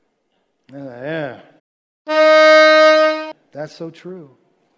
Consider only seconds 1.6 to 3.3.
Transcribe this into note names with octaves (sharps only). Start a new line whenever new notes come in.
D#4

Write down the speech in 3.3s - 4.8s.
that's so true.